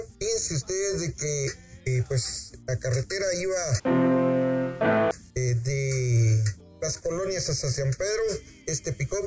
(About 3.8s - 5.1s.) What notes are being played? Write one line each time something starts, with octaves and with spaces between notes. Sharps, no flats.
C3 F3 C4
A2 E3 A3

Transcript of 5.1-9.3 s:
eh, de las colonias hasta San Pedro, este pick